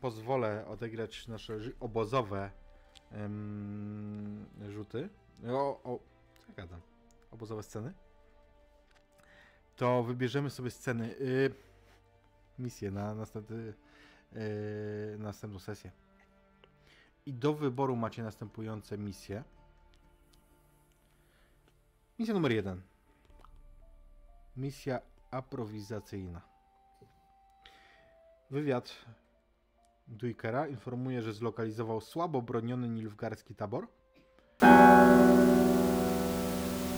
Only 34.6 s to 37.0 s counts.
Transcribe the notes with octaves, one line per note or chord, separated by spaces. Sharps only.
E2 G2 F#3 F#4 G#5 G6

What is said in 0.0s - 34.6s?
pozwolę odegrać nasze obozowe em, rzuty, o, o, co gadam, obozowe sceny, to wybierzemy sobie sceny, y, misję na następny, y, następną sesję. I do wyboru macie następujące misje. Misja numer jeden. Misja aprowizacyjna. Wywiad Duikera informuje, że zlokalizował słabo broniony nilfgarski tabor